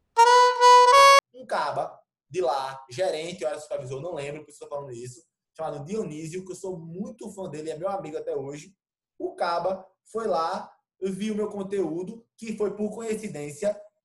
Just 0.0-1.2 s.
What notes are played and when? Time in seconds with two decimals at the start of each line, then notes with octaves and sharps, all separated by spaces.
0.18 A#4
0.25 B4
0.58 B4
0.86 B4
0.93 C#5